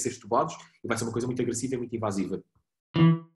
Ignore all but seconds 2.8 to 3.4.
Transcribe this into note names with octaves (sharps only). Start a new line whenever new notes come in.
E3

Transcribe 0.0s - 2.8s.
ser estubados e vai ser uma coisa muito agressiva e muito invasiva